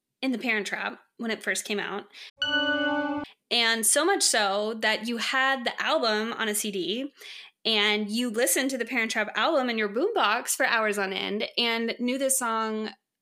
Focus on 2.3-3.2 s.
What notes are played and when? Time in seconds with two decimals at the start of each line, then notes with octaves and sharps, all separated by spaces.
2.42 C#4 D4 F#6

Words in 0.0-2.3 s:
in The Parent Trap when it first came out.